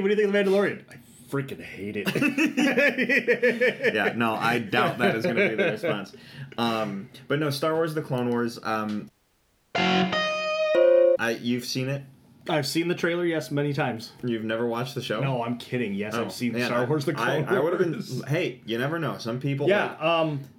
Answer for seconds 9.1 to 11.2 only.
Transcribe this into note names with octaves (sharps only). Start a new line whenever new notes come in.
F#3 F5
D#5
F4 C5 C#5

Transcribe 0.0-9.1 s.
what do you think of The Mandalorian? I freaking hate it. yeah, no, I doubt that is going to be the response. Um, but no, Star Wars: The Clone Wars. Um,